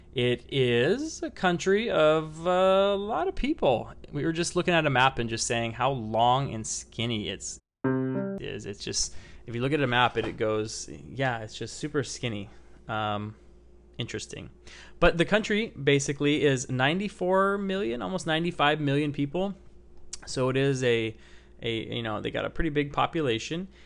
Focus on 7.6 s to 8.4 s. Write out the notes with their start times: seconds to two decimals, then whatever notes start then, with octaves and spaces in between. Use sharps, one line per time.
7.84 C3
8.15 G3